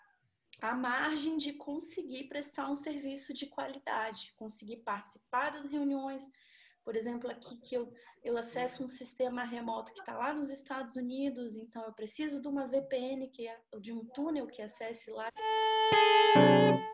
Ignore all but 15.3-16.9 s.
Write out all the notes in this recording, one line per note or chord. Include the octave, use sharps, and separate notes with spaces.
A4
G#4
C3 F#3 D4